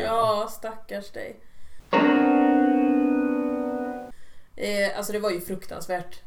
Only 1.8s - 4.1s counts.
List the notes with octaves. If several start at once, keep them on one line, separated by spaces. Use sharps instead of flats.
B3 C4 D4 F#4 A#4 C#5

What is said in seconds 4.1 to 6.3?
Eh, alltså det var ju fruktansvärt.